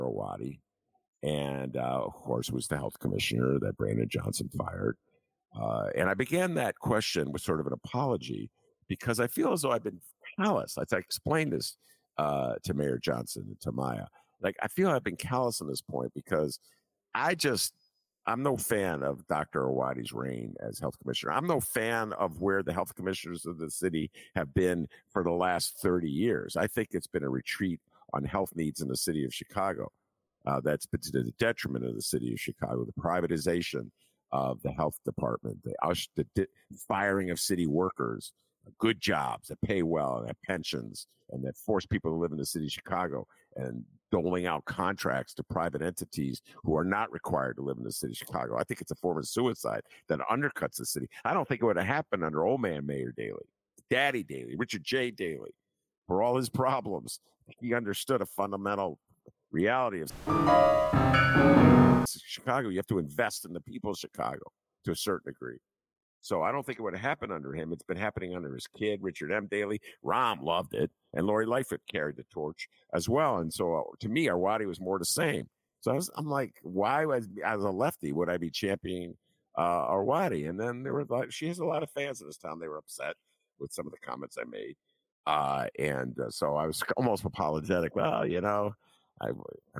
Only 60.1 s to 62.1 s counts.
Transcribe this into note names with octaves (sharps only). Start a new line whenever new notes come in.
G#2 D3 E3 D6
C#5 D#5 F5 B5
A1 C3
E6 F#6 G#6 C#7 D7 F7
D#1 E2 G2 F3 C#4 G#4
D1 C#2 F#2 B2 B3